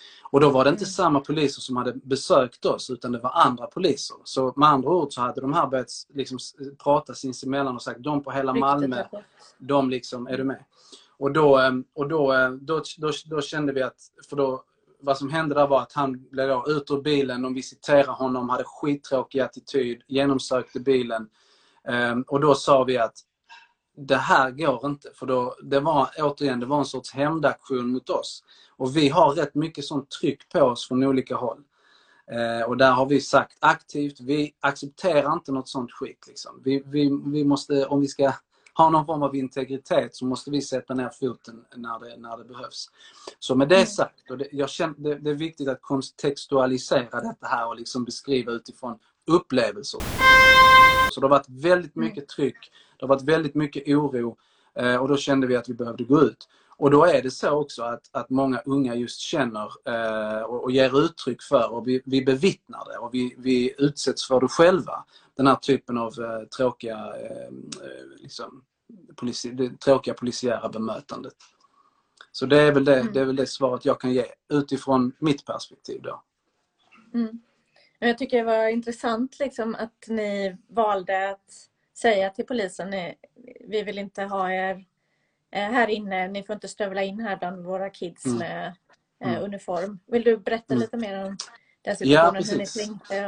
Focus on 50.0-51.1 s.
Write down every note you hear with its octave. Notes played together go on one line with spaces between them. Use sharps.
C5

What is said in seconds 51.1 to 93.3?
Så det har varit väldigt mycket tryck, det har varit väldigt mycket oro och då kände vi att vi behövde gå ut. Och då är det så också att, att många unga just känner eh, och, och ger uttryck för och vi, vi bevittnar det och vi, vi utsätts för det själva. Den här typen av eh, tråkiga, eh, eh liksom, polici det tråkiga polisiära bemötandet. Så det är, väl det, mm. det är väl det svaret jag kan ge utifrån mitt perspektiv då. Mm. Jag tycker det var intressant liksom att ni valde att säga till polisen vi vill inte ha er eh, här inne, ni får inte stövla in här bland våra kids mm. med eh, mm. uniform. Vill du berätta mm. lite mer om den situationen, ja, hur ni tänkte?